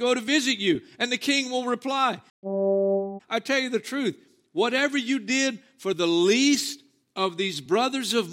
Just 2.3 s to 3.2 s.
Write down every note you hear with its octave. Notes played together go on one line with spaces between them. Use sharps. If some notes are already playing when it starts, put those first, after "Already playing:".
G3